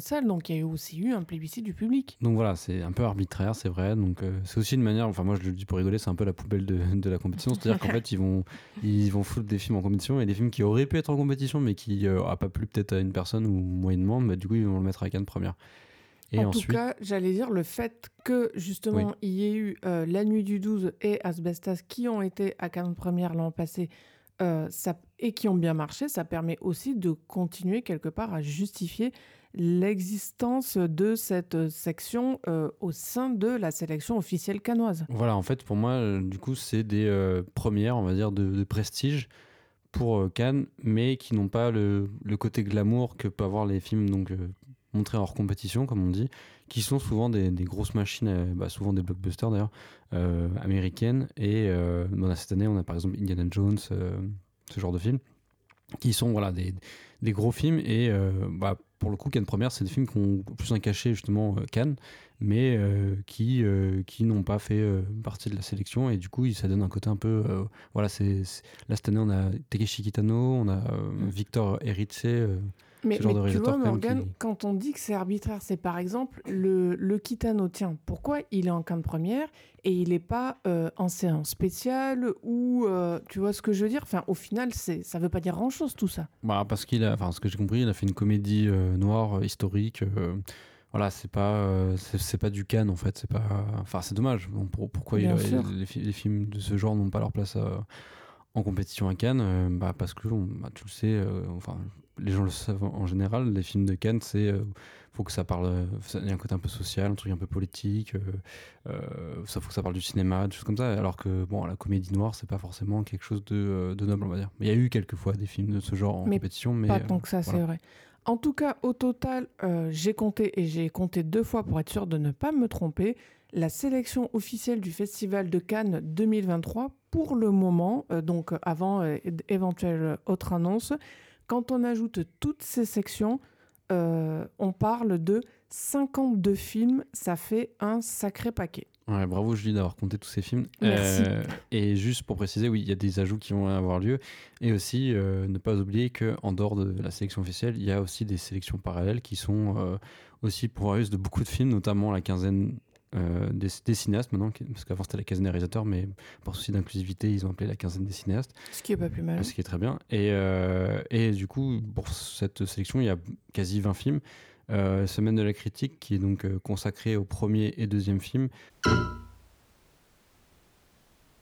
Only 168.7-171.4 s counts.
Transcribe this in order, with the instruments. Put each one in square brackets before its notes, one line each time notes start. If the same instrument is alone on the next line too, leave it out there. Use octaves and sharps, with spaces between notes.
[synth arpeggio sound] A#1 F2 B5 E6 F6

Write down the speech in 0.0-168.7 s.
salle, donc il y a eu aussi eu un plébiscite du public. Donc voilà, c'est un peu arbitraire, c'est vrai. Donc euh, c'est aussi une manière, enfin moi je le dis pour rigoler, c'est un peu la poubelle de, de la compétition. C'est-à-dire qu'en fait ils vont ils vont foutre des films en compétition et des films qui auraient pu être en compétition mais qui euh, a pas plu peut-être à une personne ou moyennement, bah, du coup ils vont le mettre à Cannes première. Et en ensuite, tout cas, j'allais dire le fait que justement il y ait eu euh, La Nuit du 12 et Asbestas qui ont été à Cannes Première l'an passé euh, ça, et qui ont bien marché, ça permet aussi de continuer quelque part à justifier l'existence de cette section euh, au sein de la sélection officielle canoise. voilà, en fait pour moi, du coup c'est des premières, on va dire, de, de prestige pour Cannes, mais qui n'ont pas le, le, côté glamour que peut avoir les films donc montrés hors compétition, comme on dit, qui sont souvent des, des grosses machines, bah, souvent des blockbusters d'ailleurs, américaines. Et dans cette année, on a par exemple Indiana Jones, ce genre de films qui sont voilà des, des gros films et euh, bah, pour le coup Cannes Première c'est des films qui ont plus un cachet justement euh, Cannes mais euh, qui qui n'ont pas fait partie de la sélection et du coup ça donne un côté un peu voilà c'est là cette année on a Takeshi Kitano on a mm. Victor Eritze mais, tu vois, Morgan, quand on dit que c'est arbitraire, c'est par exemple le, le Kitano, tiens, pourquoi il est en camp de première et il n'est pas euh, en séance spéciale ou euh, tu vois ce que je veux dire? Enfin, au final, c'est ça veut pas dire grand chose tout ça. Bah, parce qu'il a, enfin, ce que j'ai compris, il a fait une comédie euh, noire historique. voilà, c'est pas, c'est pas du Cannes en fait. C'est pas, enfin, c'est dommage. pourquoi il, les, les, films de ce genre n'ont pas leur place en compétition à Cannes bah, parce que bah, tu le sais, enfin les gens le savent en général, les films de Cannes, c'est euh, faut que ça parle, il y a un côté un peu social, un truc un peu politique, euh, euh, ça faut que ça parle du cinéma, des choses comme ça. Alors que bon, la comédie noire, c'est pas forcément quelque chose de, de, noble, on va dire. Il y a eu quelques fois des films de ce genre en compétition, mais pas tant que ça, c'est vrai. En tout cas, au total, j'ai compté et j'ai compté deux fois pour être sûr de ne pas me tromper. La sélection officielle du Festival de Cannes 2023, pour le moment, donc avant éventuelle autre annonce, quand on ajoute toutes ces sections, euh, on parle de 52 films, ça fait un sacré paquet. Ouais, bravo Julie d'avoir compté tous ces films. Merci. Euh, et juste pour préciser, oui, il y a des ajouts qui vont avoir lieu. Et aussi, euh, ne pas oublier qu'en dehors de la sélection officielle, il y a aussi des sélections parallèles qui sont aussi pourvoyeuses de beaucoup de films, notamment la quinzaine euh, des, cinéastes maintenant, parce qu'avant c'était la quinzaine des réalisateurs, mais pour souci d'inclusivité, ils ont appelé la quinzaine des cinéastes. Ce qui est pas plus mal. Ce qui est très bien. Et, euh, et du coup, pour cette sélection, il y a quasi 20 films. Euh, Semaine de la critique, qui est donc consacrée au premier et deuxième film